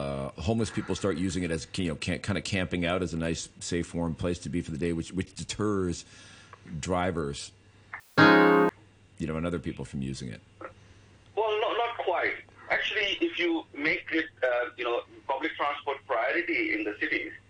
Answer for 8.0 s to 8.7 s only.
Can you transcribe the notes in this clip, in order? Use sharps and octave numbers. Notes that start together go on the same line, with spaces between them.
F3 G#3 C#4 D#4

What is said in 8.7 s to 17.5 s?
you know, and other people from using it. Well, no, not quite. Actually, if you make it, uh, you know, public transport priority in the cities,